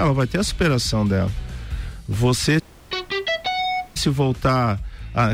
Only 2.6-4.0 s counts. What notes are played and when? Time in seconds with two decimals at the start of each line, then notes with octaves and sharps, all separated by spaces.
2.93 F#4
3.12 G4
3.28 E5
3.46 F#5